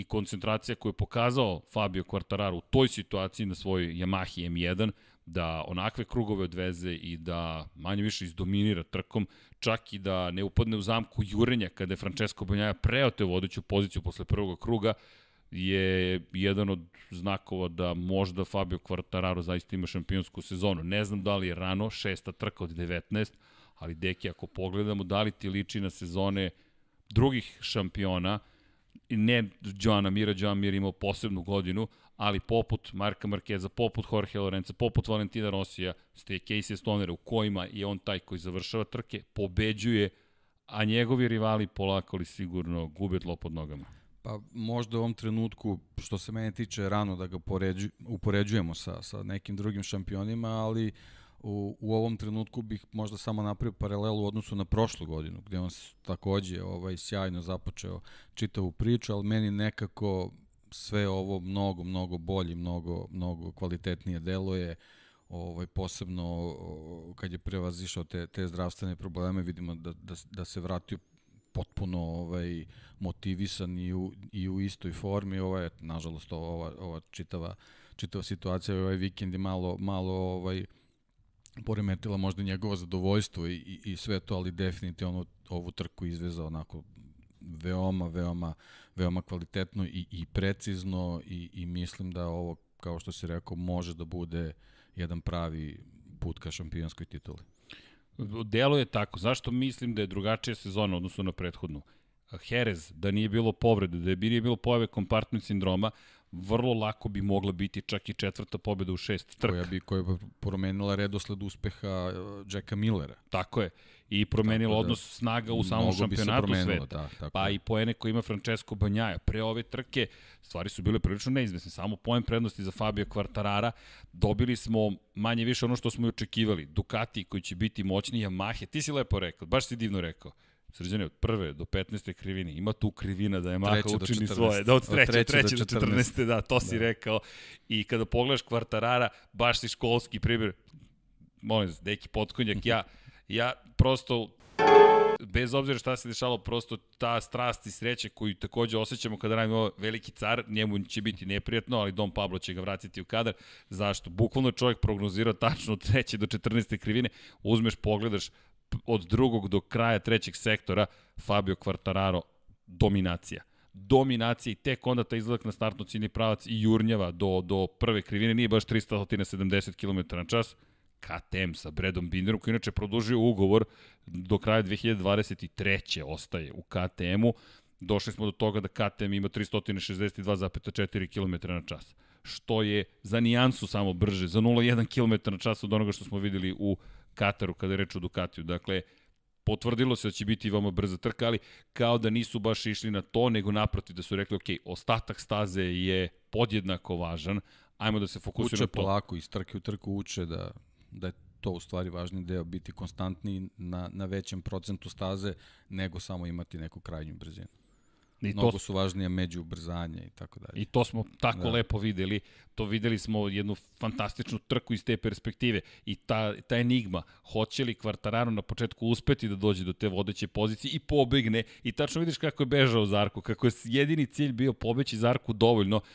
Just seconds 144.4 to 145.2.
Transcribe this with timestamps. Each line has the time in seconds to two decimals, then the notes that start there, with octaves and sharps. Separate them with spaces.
144.59 D#3 F#3 A3 A4
144.67 G#4
144.75 A4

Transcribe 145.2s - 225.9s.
bez obzira šta se dešalo, prosto ta strast i sreće koju takođe osjećamo kada radimo veliki car, njemu će biti neprijatno, ali Dom Pablo će ga vratiti u kadar. Zašto? Bukvalno čovjek prognozirao tačno od 3. do 14. krivine, uzmeš, pogledaš, od drugog do kraja trećeg sektora Fabio Quartararo dominacija. Dominacija i tek onda ta izlazak na startno ciljni pravac i jurnjava do, do prve krivine, nije baš 370 km na čas, KTM sa Bredom Binderom, koji inače produžio ugovor do kraja 2023. ostaje u KTM-u. Došli smo do toga da KTM ima 362,4 km na čas, što je za nijansu samo brže, za 0,1 km na čas od onoga što smo videli u Kataru kada je reč o Ducatiju. Dakle, potvrdilo se da će biti vama brza trka, ali kao da nisu baš išli na to, nego naprotiv da su rekli, ok, ostatak staze je podjednako važan, ajmo da se fokusiramo. Uče polako, iz trke u trku uče da, da je to u stvari važni deo, biti konstantni na, na većem procentu staze nego samo imati neku krajnju brzinu. I Mnogo to, su važnije među ubrzanje i tako dalje. I to smo tako da. lepo videli. To videli smo jednu fantastičnu trku iz te perspektive. I ta, ta enigma, hoće li Kvartararo na početku uspeti da dođe do te vodeće pozicije i pobegne. I tačno vidiš kako je bežao Zarko, kako je jedini cilj bio pobeći Zarku dovoljno